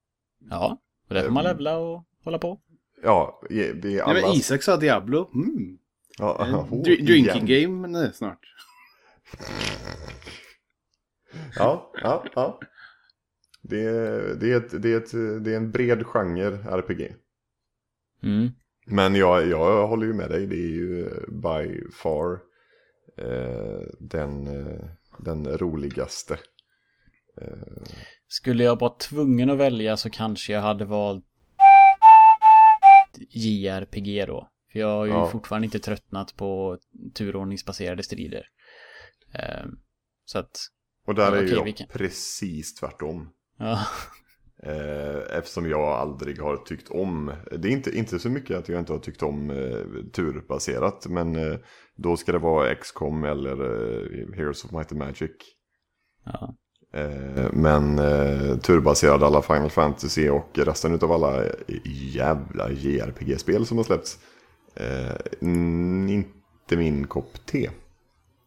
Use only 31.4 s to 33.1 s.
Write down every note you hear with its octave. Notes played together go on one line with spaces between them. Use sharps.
G5
A5
A5
G5